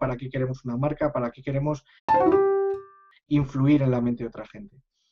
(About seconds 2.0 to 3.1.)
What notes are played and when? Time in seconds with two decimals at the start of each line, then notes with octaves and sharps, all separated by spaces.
2.09 A5
2.14 C5
2.20 F#4
2.26 E4
2.32 G4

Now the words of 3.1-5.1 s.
influir en la mente de otra gente?